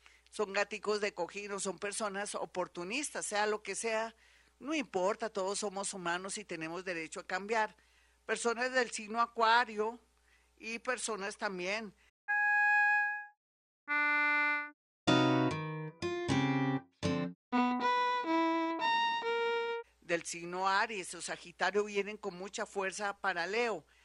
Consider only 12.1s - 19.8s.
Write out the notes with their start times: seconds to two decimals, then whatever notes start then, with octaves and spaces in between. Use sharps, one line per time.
12.30 G#5
13.90 D4
15.07 C3 D#4 F#4 B4 C#5 F5
15.51 D#3
16.02 F4
16.28 C#3 C4 G4
17.03 D3 F3 C4
17.53 B3
17.82 B4
18.26 E4
18.81 A#5
19.24 A#4